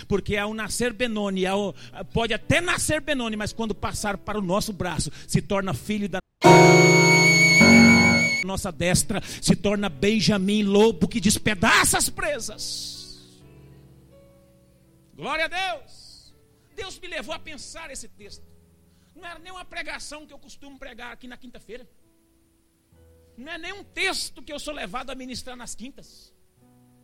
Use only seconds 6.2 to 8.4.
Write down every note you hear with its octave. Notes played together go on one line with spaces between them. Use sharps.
C#3 E3 D#4 F4 F#4 A#5 C#7
F#1 A#2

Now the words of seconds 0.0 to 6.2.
Porque ao nascer Benoni, ao, pode até nascer Benoni, mas quando passar para o nosso braço, se torna filho da